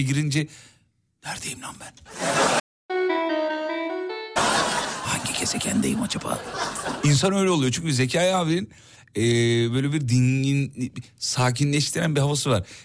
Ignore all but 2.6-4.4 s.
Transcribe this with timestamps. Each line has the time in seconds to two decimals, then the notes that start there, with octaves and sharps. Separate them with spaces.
2.90 F#4
3.09 E4
3.29 D#4
3.50 D#4
3.69 E4
3.89 F#4
4.09 A4